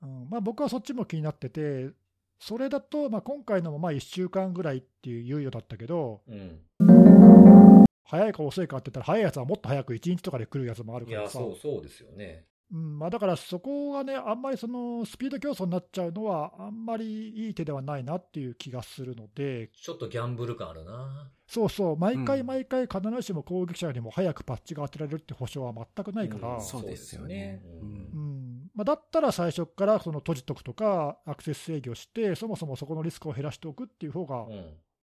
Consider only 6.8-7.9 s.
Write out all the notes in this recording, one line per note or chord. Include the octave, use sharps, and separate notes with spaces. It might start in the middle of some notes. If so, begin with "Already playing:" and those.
Already playing: F3 G#3
F#3 A#3
G#3 C4
F#3 A#3
G#3 C4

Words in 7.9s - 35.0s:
早いか遅いかって言ったら、早いやつはもっと早く1日とかで来るやつもあるいや、からさ、そうそうですよね。うんまあ、だからそこがね、あんまりそのスピード競争になっちゃうのは、あんまりいい手ではないなっていう気がするので、ちょっとギャンブル感あるな。そうそう、毎回うん毎回、必ずしも攻撃者よりも早くパッチが当てられるって保証は全くないから。うんそうですよね。そうですよねううんんまあ、だったら最初からその閉じとくとか、アクセス制御して、そもそもそこのリスクを減らしておくっていう方が、うん。